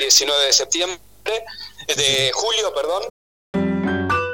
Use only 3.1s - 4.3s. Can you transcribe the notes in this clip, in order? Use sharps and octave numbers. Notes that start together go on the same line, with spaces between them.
F2 G3
F#2 F#4 G6
B4 D6 F#6 E7